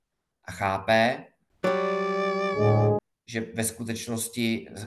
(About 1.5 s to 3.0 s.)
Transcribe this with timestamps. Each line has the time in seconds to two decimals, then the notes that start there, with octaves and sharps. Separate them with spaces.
1.64 F#3 G3 D5
2.55 D2 A2 G#3 G#4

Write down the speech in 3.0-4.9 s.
že ve skutečnosti,